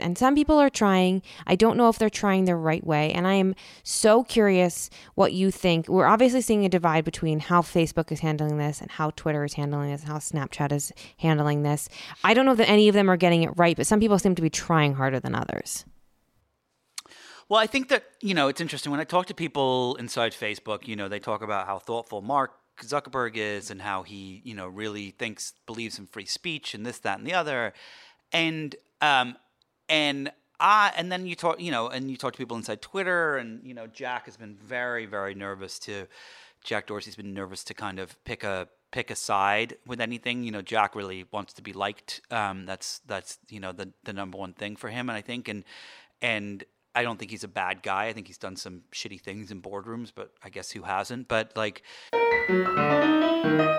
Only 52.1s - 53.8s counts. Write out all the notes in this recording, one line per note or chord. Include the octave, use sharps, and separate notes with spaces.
A#4
B6
F#3
E6
D3
D4
D#4
E4
D#3
D#5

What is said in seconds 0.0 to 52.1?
And some people are trying. I don't know if they're trying the right way. And I am so curious what you think. We're obviously seeing a divide between how Facebook is handling this and how Twitter is handling this and how Snapchat is handling this. I don't know that any of them are getting it right, but some people seem to be trying harder than others. Well, I think that, you know, it's interesting. When I talk to people inside Facebook, you know, they talk about how thoughtful Mark Zuckerberg is and how he, you know, really thinks, believes in free speech and this, that, and the other. And, um, and I, and then you talk, you know, and you talk to people inside Twitter and, you know, Jack has been very, very nervous to, Jack Dorsey's been nervous to kind of pick a, pick a side with anything. You know, Jack really wants to be liked. Um, that's, that's, you know, the, the number one thing for him. And I think, and, and, I don't think he's a bad guy. I think he's done some shitty things in boardrooms, but I guess who hasn't? But like,